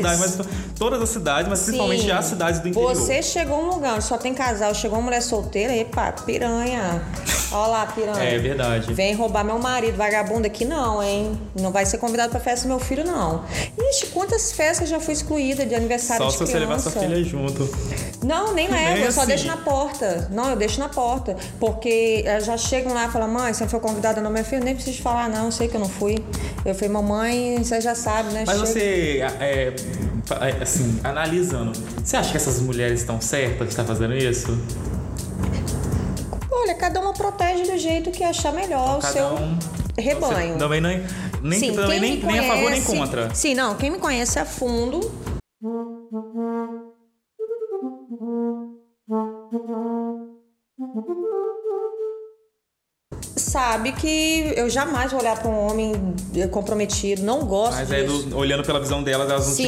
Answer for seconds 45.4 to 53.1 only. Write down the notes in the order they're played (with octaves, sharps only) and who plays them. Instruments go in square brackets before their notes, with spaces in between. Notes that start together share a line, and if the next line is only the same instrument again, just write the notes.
[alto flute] A3
A#3
A3
A#3
A4
A#4
A4
G4
C4
A#3
A3
A#3
A3
A#3
A#3
A3
A#3
C4
A3
F4
A4
G4
A4
A4
G4
A4
A4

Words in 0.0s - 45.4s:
Cidade, mas todas as cidades, mas Sim, principalmente as cidades do interior. Você chegou num lugar onde só tem casal, chegou uma mulher solteira, epa, piranha. Olha lá, piranha. É verdade. Vem roubar meu marido, vagabundo aqui não, hein? Não vai ser convidado pra festa do meu filho, não. Ixi, quantas festas já fui excluída de aniversário só de criança? Só se você levar sua filha junto. Não, nem levo, nem eu só assim. deixo na porta. Não, eu deixo na porta. Porque já chegam lá e falam, mãe, você não foi convidada não, minha filha, nem preciso falar, não, eu sei que eu não fui. Eu falei, mamãe, você já sabe, né? Mas Chega. você, é, assim, analisando, você acha que essas mulheres estão certas de estar fazendo isso? Olha, cada uma protege do jeito que achar melhor então, o seu um, rebanho. também nem, nem, sim, também nem, conhece, nem a favor nem contra. Sim, não, quem me conhece a fundo